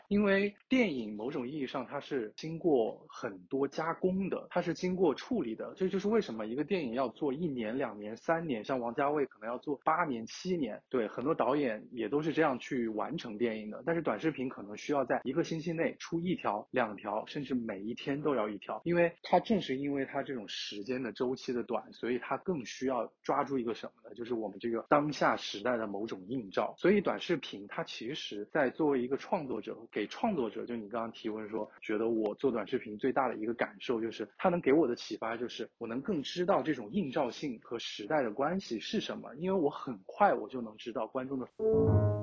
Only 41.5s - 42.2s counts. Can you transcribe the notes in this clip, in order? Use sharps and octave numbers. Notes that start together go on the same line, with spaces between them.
A3
A1
G#2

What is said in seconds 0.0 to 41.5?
因为电影某种意义上它是经过很多加工的，它是经过处理的。这就是为什么一个电影要做一年、两年、三年，像王家卫可能要做八年、七年。对很多导演。也都是这样去完成电影的，但是短视频可能需要在一个星期内出一条、两条，甚至每一天都要一条，因为它正是因为它这种时间的周期的短，所以它更需要抓住一个什么呢？就是我们这个当下时代的某种映照。所以短视频它其实，在作为一个创作者，给创作者，就你刚刚提问说，觉得我做短视频最大的一个感受就是，它能给我的启发就是，我能更知道这种映照性和时代的关系是什么，因为我很快我就能知道观众的。